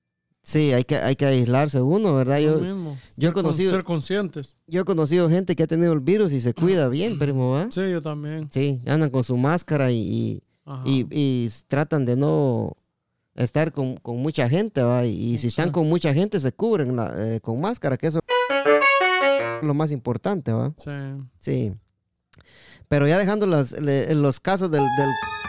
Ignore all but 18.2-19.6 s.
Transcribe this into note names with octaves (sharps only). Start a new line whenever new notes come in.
B4
C#4
D3
C#5
F#4
C#4
A#2